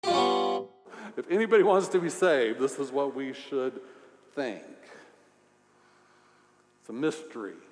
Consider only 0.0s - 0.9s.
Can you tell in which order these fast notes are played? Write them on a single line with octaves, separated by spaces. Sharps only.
G4 F4 G3 C#4 B3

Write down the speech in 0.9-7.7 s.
if anybody wants to be saved, this is what we should think. It's a mystery